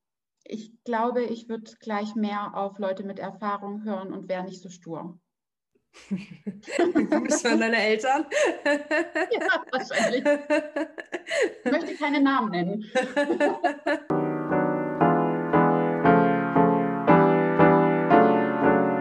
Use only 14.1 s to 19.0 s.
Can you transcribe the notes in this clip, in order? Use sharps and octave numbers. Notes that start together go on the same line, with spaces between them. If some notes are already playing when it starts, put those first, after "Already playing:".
Already playing: D#3 F#3 B3 D4 G4
D#3 F#3 B3 D4
E3 G#3 B3 D4 F4
E3 G#3 B3 D4
C#3 F3 A3
C#3 F3 A3
E3 G3 B3 D4
E3 G3 B3 D4
C#3 F#3 A3 D4 F4
C#3 F#3 A3 D4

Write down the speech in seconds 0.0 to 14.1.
ich glaube, ich würde gleich mehr auf Leute mit Erfahrung hören und wäre nicht so stur. das waren deine Eltern? ja, wahrscheinlich. Ich möchte keine Namen nennen.